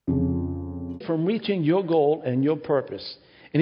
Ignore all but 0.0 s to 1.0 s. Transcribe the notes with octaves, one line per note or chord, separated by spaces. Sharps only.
F2 C#3 F3